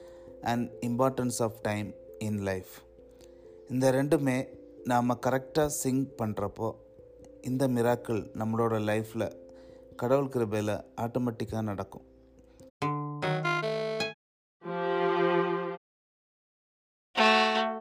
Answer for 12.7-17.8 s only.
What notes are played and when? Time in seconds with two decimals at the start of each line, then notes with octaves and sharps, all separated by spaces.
12.82 D3
13.22 D#3 F#3
13.44 F4
13.62 A3
14.00 G#5
14.65 F3 G4 C5
17.16 A3 F#4